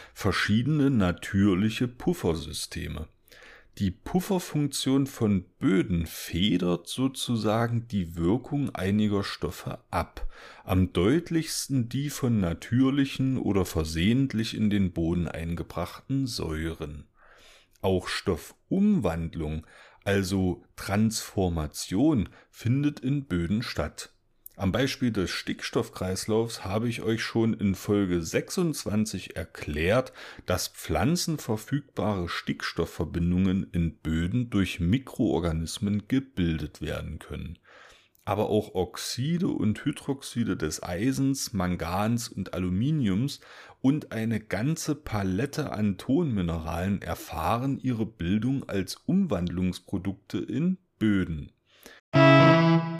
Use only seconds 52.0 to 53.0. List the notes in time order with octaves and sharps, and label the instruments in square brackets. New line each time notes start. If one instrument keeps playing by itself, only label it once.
[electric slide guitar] C#3 [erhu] E4
[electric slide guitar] E3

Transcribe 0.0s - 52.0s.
verschiedene natürliche Puffersysteme. Die Pufferfunktion von Böden federt sozusagen die Wirkung einiger Stoffe ab, am deutlichsten die von natürlichen oder versehentlich in den Boden eingebrachten Säuren. Auch Stoffumwandlung also Transformation, findet in Böden statt. Am Beispiel des Stickstoffkreislaufs habe ich euch schon in Folge 26 erklärt, dass pflanzenverfügbare Stickstoffverbindungen in Böden durch Mikroorganismen gebildet werden können aber auch Oxide und Hydroxide des Eisens, Mangans und Aluminiums und eine ganze Palette an Tonmineralen erfahren ihre Bildung als Umwandlungsprodukte in Böden.